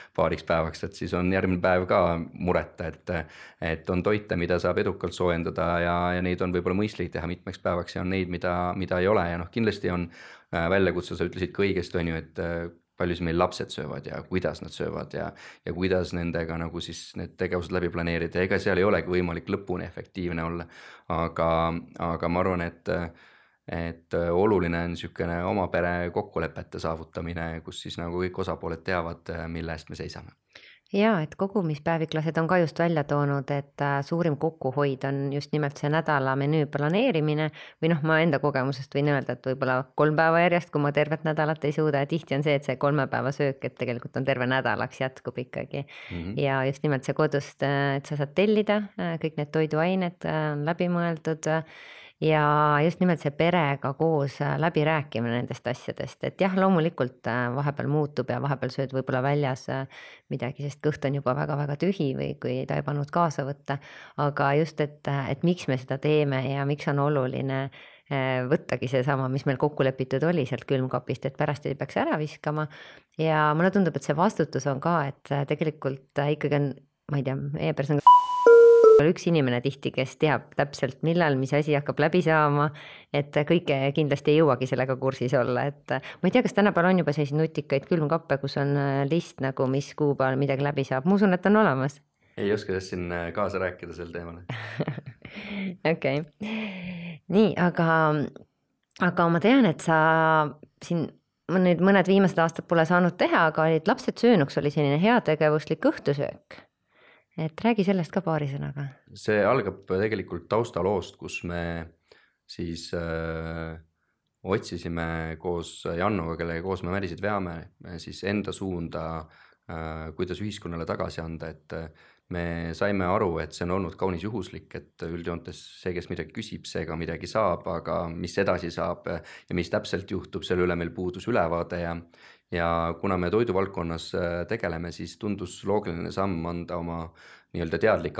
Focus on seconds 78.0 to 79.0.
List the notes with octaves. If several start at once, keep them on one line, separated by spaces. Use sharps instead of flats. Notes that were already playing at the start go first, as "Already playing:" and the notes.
B5
A#4
A4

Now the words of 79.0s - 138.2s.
ka üks inimene tihti, kes teab täpselt, millal, mis asi hakkab läbi saama. et kõike kindlasti ei jõuagi sellega kursis olla, et ma ei tea, kas tänapäeval on juba selliseid nutikaid külmkappe, kus on äh, list nagu, mis kuupäeval midagi läbi saab, ma usun, et on olemas. ei oska just siin äh, kaasa rääkida sel teemal. okei, nii, aga, aga ma tean, et sa siin nüüd mõned viimased aastad pole saanud teha, aga olid lapsed söönuks, oli selline heategevuslik õhtusöök et räägi sellest ka paari sõnaga. see algab tegelikult taustaloost, kus me siis äh, otsisime koos Jannoga, kellega koos me värisid veame, siis enda suunda äh,, kuidas ühiskonnale tagasi anda, et äh, me saime aru, et see on olnud kaunis juhuslik, et üldjoontes see, kes midagi küsib, see ka midagi saab, aga mis edasi saab ja mis täpselt juhtub, selle üle meil puudus ülevaade ja ja kuna me toiduvaldkonnas äh, tegeleme, siis tundus loogiline samm anda oma nii-öelda teadlik